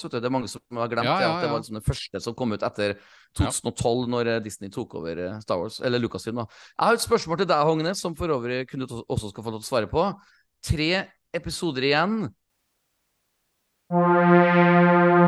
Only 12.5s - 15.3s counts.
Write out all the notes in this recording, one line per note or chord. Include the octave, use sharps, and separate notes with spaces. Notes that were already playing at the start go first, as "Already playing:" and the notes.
F3